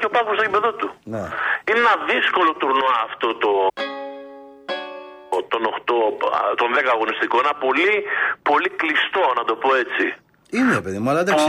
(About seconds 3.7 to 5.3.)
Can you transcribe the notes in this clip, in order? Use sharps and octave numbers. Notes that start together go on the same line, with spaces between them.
C#4 G#4 C#5
D4 F#4 C#5